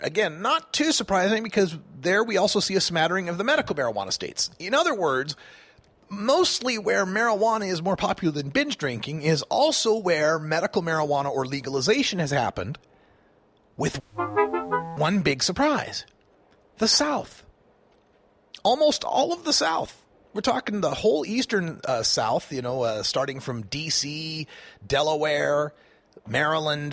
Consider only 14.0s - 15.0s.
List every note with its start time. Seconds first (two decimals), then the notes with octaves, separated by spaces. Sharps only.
14.10 G#2
14.18 D4 F4
14.36 F2 E4 G#4
14.53 F4 A4
14.63 E3
14.70 G#4 B4